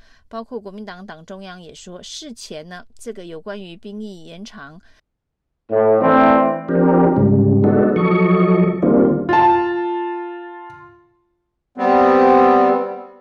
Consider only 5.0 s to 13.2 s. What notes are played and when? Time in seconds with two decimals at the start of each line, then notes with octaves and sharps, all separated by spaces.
5.71 A2
6.00 E3 A3 C4 D4
6.69 F3 C4 D4 G4 A#4
7.17 G#2 C#3 G3
7.64 G#3 B3 D4 D#4 F#4 A4
7.96 F3 F#3 A4 D#5 C#6
8.82 D#3 G3 A#3 C4 D4 F4
9.29 F4 A5
11.78 G3 B3 C4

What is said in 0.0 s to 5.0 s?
包括国民党党中央也说，事前呢，这个有关于兵役延长